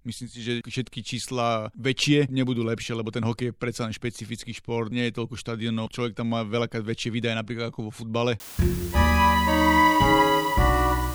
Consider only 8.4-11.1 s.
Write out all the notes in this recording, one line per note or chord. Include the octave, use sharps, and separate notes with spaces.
F2 F4
D#2 F#3 D5 G#5 B5 D#6
D#4 C#5 A#5
D#3 C#4 G#4
B1 D4 F#4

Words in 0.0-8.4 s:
Myslím si, že všetky čísla väčšie nebudú lepšie, lebo ten hokej je predsa len špecifický šport, nie je toľko štadionov, človek tam má veľakrát väčšie výdaje napríklad ako vo futbale,